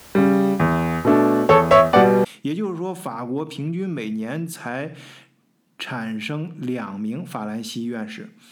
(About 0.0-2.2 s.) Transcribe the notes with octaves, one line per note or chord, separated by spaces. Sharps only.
C#3 G3
E2
B2 A3 D4
E2 A4 C#5
C#5 E5
B2 G3 B3 D5 F#5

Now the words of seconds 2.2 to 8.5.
也就是说，法国平均每年才产生两名法兰西院士。